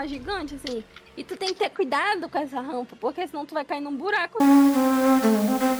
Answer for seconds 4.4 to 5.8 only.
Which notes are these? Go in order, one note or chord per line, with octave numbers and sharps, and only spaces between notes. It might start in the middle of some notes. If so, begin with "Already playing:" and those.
Already playing: C#4
C4
A3
G#3
C4
C4